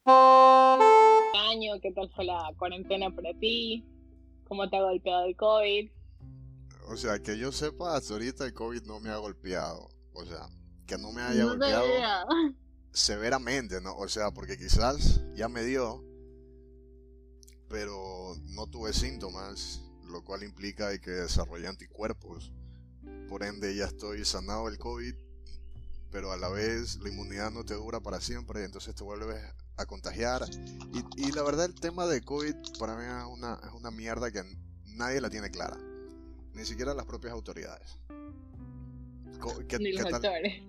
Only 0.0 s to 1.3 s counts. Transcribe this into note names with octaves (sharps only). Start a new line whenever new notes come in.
C4
A4